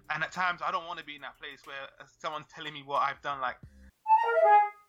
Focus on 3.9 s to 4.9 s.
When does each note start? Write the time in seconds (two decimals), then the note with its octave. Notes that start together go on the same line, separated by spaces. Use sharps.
4.06 A5
4.15 A#5
4.25 A#4
4.34 E5
4.43 G#4